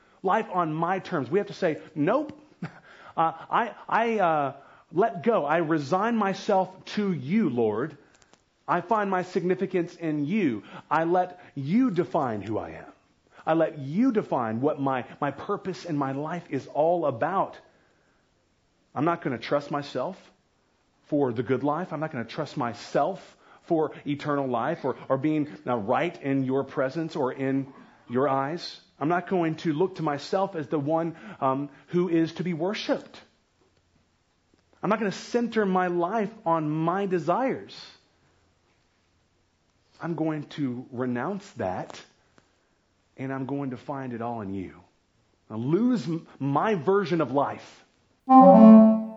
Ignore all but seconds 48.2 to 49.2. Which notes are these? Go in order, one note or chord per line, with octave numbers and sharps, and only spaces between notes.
C4
F#3
A3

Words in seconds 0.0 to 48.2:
Life on my terms. We have to say, nope, uh, I, I, uh, let go. I resign myself to you, Lord. I find my significance in you. I let you define who I am. I let you define what my, my purpose in my life is all about. I'm not going to trust myself for the good life. I'm not going to trust myself for eternal life or, or being right in your presence or in your eyes. I'm not going to look to myself as the one um, who is to be worshiped. I'm not going to center my life on my desires. I'm going to renounce that and I'm going to find it all in you. I'll lose my version of life